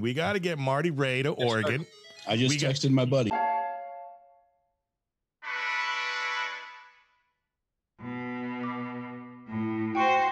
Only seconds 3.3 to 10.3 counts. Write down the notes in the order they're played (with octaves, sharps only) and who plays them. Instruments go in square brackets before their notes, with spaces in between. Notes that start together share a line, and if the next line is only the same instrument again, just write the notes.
[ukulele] C#5 F5 A5
[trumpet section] G#3 D4 E4 B4 B5 C#6
[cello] B2
[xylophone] D6
[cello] A2
[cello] F#4 C5 [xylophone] G5 C#6